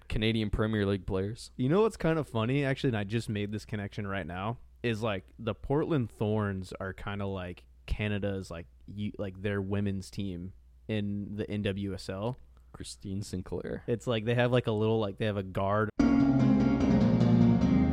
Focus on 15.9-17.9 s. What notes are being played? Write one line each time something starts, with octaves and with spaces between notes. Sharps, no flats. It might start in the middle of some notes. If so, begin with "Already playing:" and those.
C2 A#3 C#4
C3
C3 G#3 C4
C2 A#3 C#4
C2 G#3 C4
F#3 A#3
A#2 F3 G#3
A#2 F3 G#3
C2 F#3 A#3
D#2 G#3 C4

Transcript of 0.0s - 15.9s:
Canadian Premier League players. You know what's kind of funny, actually, and I just made this connection right now, is like the Portland Thorns are kind of like Canada's like you like their women's team in the NWSL. Christine Sinclair. It's like they have like a little like they have a guard